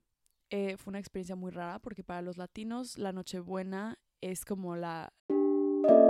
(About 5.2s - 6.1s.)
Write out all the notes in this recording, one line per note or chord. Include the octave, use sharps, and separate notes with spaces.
D4 G4
D#5
A#3 C#4 F4 A4 D5 E5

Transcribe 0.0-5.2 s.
Eh, fue una experiencia muy rara porque para los latinos la Nochebuena es como la,